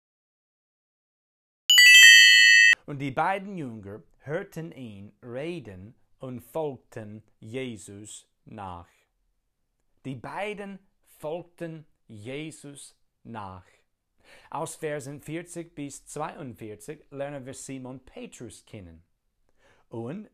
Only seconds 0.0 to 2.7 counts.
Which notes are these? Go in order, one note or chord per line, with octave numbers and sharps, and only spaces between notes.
F#7
B6
E7
G7
A#6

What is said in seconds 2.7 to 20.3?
Und die beiden Jünger hörten ihn reden und folgten Jesus nach. Die beiden folgten Jesus nach. Aus Versen 40 bis 42 lernen wir Simon Petrus kennen. Und